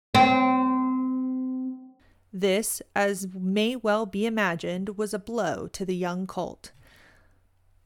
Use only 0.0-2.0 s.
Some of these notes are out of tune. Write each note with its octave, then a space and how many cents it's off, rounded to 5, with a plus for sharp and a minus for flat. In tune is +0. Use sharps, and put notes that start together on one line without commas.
C4 -25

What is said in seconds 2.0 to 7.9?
This, as may well be imagined, was a blow to the young colt.